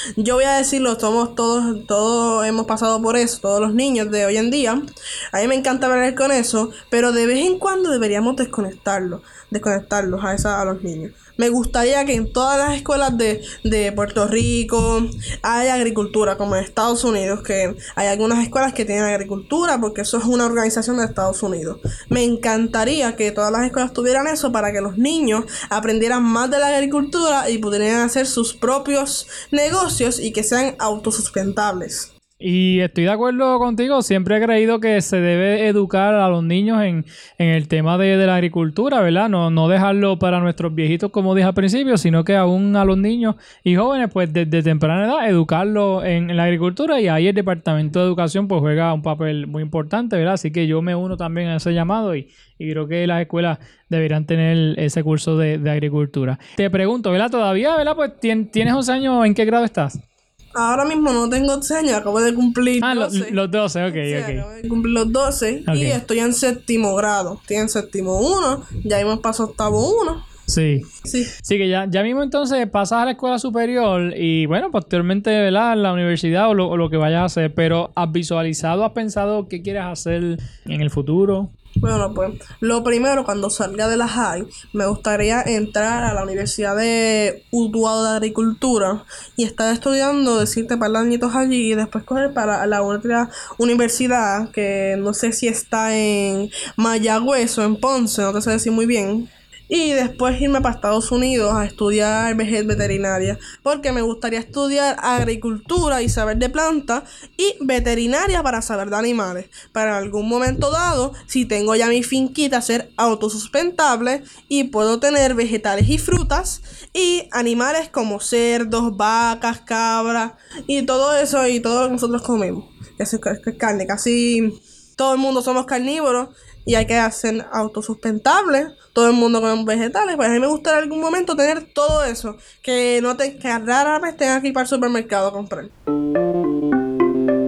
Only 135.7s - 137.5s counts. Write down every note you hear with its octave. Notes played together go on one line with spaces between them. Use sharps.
D3 A4
F3 D5
F3
D3 F4
D3
C3 C4
F4
C3
D5